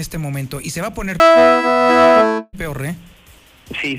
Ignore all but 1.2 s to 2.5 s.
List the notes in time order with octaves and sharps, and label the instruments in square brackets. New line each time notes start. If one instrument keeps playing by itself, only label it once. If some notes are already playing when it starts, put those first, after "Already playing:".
Already playing: [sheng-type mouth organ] E4 E5
B3
B3
E4
A3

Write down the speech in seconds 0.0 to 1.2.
este momento y se va a poner